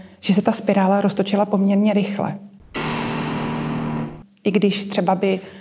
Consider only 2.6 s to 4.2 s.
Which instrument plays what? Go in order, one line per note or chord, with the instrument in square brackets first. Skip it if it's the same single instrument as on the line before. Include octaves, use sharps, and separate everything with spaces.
[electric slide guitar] D#3 A#3 D4 F4 G4 A4